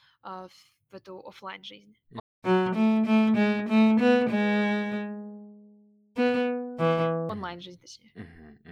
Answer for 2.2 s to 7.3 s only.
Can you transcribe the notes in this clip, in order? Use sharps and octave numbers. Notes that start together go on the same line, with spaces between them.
F#3
A3
A3
G#3
A3
B3
G#3
B3
E3